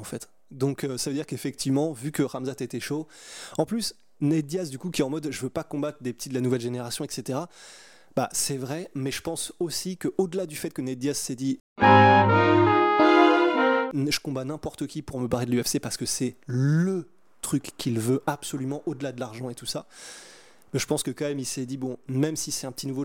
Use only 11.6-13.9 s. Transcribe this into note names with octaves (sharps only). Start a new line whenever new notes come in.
G#2 G3 C4 F#4 G#5 A#5
D#4 F4 A#4
G#4
D#4 F4 B4 F5
C4 A#4